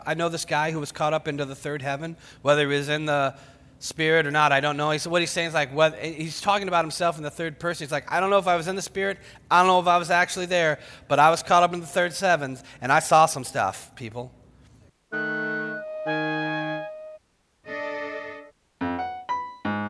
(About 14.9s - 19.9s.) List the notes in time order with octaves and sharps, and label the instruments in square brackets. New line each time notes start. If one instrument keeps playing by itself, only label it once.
[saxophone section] D#3 A3 [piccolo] F#6
[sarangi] D#5
[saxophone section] D#3 [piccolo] G#5
[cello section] D4 A4 D#5
[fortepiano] F2
F#5
B5
G#2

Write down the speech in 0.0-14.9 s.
I know this guy who was caught up into the third heaven, whether he was in the spirit or not, I don't know. He's, what he's saying is like, what, he's talking about himself in the third person. He's like, I don't know if I was in the spirit, I don't know if I was actually there, but I was caught up in the third heavens, and I saw some stuff, people.